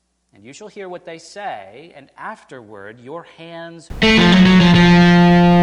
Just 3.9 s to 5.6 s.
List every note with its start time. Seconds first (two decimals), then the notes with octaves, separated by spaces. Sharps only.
4.03 A3
4.17 F3
4.32 F#3
4.46 F#3
4.61 F3
4.75 F3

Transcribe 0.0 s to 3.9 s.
And you shall hear what they say, and afterward your hands